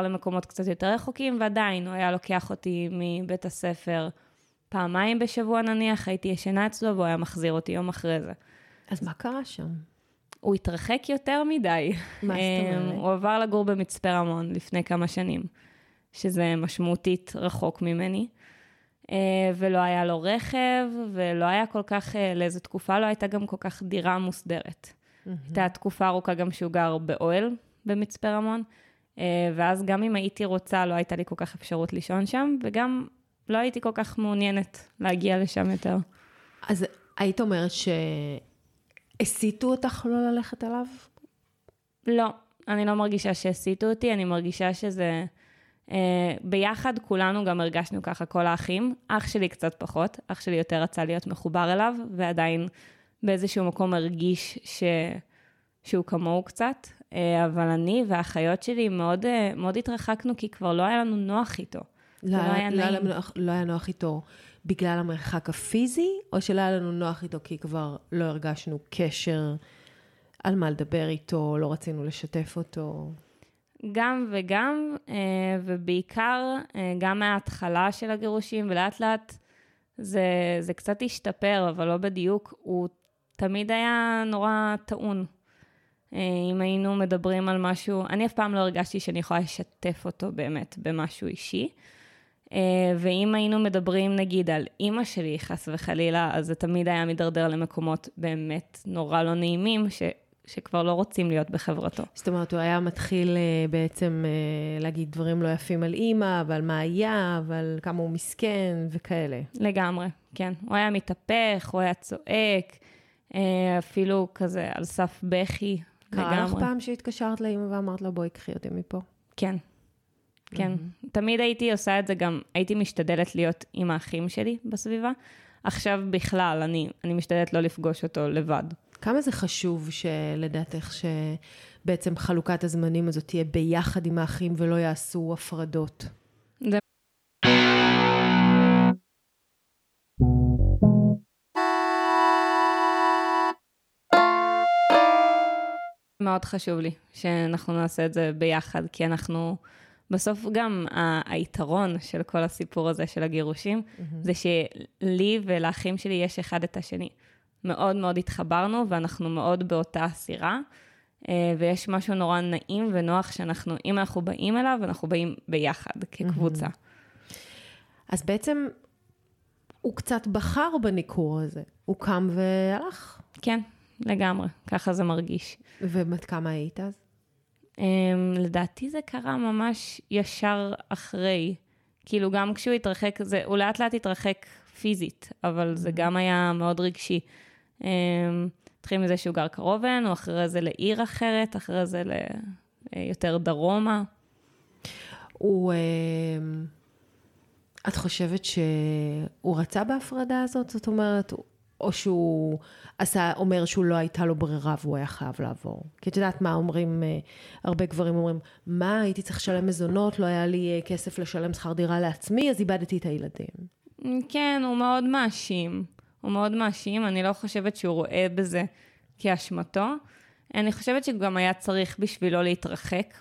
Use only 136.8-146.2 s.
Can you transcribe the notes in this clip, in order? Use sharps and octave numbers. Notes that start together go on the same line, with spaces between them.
F#3 B3
C#2 B2
F#1
B2 E3 G#3 A3
E4 F#4 A5 B5
A3 F4 F5
D#4 E4 D5